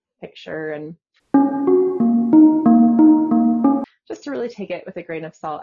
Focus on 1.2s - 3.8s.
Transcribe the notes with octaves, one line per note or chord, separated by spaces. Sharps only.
C#4
F#4
A#3
D#4
A#3
D#4
A#3
C#4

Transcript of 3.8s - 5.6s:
just to really take it with a grain of salt.